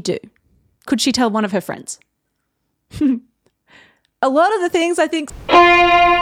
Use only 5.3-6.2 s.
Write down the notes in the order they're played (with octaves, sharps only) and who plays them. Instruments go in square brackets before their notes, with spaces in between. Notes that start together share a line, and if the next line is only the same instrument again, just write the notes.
[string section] F4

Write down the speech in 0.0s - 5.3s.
do. Could she tell one of her friends? a lot of the things I think